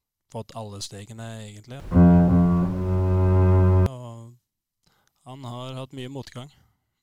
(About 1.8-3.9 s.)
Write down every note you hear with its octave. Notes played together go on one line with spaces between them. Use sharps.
F2
F2
F#2